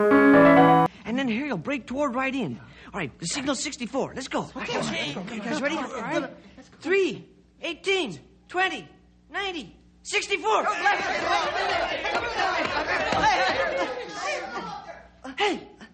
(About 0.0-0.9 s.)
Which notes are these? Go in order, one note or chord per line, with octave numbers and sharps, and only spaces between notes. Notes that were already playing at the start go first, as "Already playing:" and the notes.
Already playing: G#3
C#4
E3 D5
E5
E3 F#5
F#5